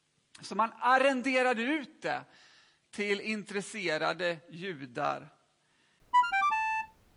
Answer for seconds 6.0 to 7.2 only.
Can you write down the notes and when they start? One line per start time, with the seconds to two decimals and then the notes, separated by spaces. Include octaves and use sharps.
6.14 B5
6.23 F6
6.32 G5
6.42 D6
6.51 A5